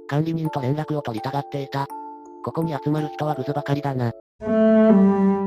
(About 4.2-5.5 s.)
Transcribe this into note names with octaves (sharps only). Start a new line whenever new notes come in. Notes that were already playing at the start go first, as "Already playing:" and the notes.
A3
G3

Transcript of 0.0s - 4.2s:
管理人と連絡を取りたがっていた。ここに集まる人はグズばかりだな。